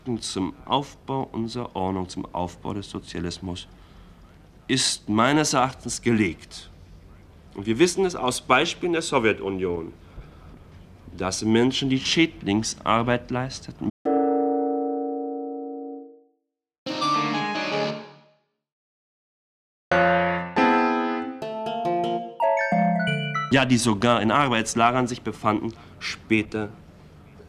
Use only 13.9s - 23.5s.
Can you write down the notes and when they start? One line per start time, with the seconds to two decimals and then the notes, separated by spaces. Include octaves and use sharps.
14.05 C#4 E4 A4 A#4 D5 F#5
16.87 A#2 C4 D#4
17.02 D3 D6
17.16 A3 A#3
17.34 G#3 G#5
17.55 F#3 D4 D#4
17.72 D2 G#4 D#5
19.91 F2 F3 C#5 F5 F#6
20.56 B3 C4 E4 G#4 A5
21.42 A3
21.66 A#3
21.85 F3
22.04 A#3
22.40 C#5 E5 A5 A#5
22.57 G6 A6 C#7
22.72 F3 G#3 D5 F5
22.96 E5 F#6
23.07 D3 D7 F#7
23.34 E6 B6